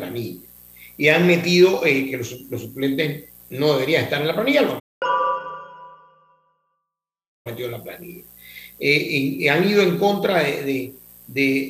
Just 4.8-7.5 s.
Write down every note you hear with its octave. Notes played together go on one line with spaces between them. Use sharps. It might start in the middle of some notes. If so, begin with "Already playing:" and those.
C5 B5 D6